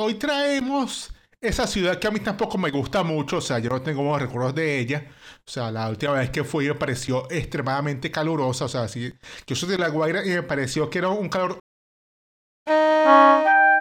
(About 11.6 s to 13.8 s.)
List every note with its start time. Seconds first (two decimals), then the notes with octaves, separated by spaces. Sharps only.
12.68 D#4
13.06 C#4
13.46 G5